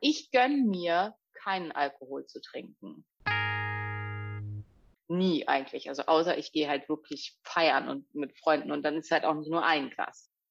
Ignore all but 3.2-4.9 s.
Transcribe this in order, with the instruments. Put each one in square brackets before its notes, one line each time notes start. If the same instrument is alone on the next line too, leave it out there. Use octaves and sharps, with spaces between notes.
[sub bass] G#2 [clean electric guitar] G#4 A#4